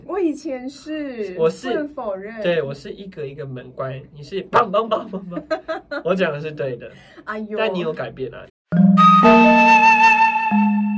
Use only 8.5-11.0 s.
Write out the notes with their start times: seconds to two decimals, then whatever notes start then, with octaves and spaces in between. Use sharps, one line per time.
8.72 F3 G3
8.98 D#6
9.23 A#3 A#4 E5 A5
9.44 D#5
10.51 G#3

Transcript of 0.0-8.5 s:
我以前是，我是否认。对，我是一个一个门关，你是棒棒棒棒棒。我讲的是对的。哎呦，但你有改变啊？